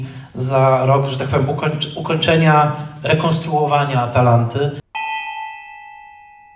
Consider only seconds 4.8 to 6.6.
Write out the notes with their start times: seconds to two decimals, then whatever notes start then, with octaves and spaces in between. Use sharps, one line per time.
4.95 G#5 A5 B6 D#7 E7 G7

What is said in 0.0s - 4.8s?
za rok, że tak powiem, ukończenia rekonstruowania Atalanty.